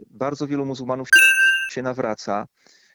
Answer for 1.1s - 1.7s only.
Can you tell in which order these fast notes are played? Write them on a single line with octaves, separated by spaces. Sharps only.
G6 F7 E7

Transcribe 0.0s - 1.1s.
bardzo wielu muzułmanów